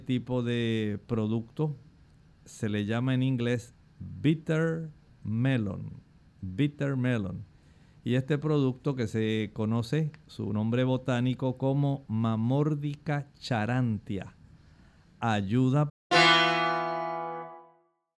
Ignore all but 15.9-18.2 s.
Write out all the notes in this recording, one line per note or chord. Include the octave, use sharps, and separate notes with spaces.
E3 B3 F4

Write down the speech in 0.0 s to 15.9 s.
tipo de producto se le llama en inglés bitter melon, bitter melon. Y este producto que se conoce su nombre botánico como Mamordica charantia ayuda